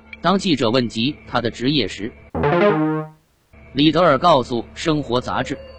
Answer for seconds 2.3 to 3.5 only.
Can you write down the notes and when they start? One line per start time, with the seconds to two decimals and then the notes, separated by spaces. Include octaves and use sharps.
2.35 E2
2.43 D3
2.52 F3
2.61 G#3
2.69 D#3